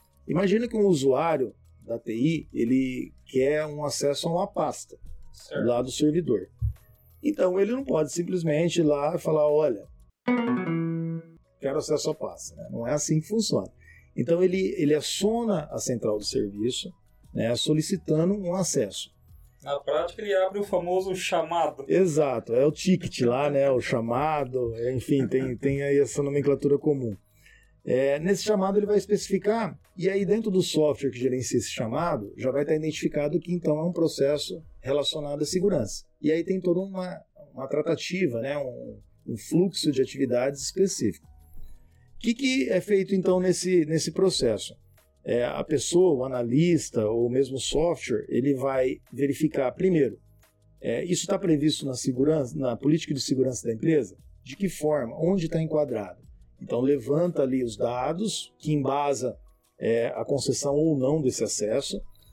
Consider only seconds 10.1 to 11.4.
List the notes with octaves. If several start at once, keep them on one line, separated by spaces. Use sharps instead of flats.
B3
A#3
B2
F#3
E3